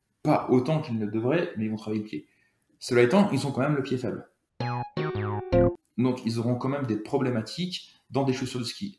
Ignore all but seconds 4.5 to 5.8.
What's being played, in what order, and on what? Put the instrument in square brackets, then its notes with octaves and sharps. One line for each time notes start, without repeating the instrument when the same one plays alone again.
[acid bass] B2 [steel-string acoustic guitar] G#5
[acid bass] D#3 [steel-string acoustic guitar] F#4 G4
[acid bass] G#2
[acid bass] D1 [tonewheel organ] A2 C4 [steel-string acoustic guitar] F3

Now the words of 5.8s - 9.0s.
Donc ils auront quand même des problématiques dans des chaussures de ski.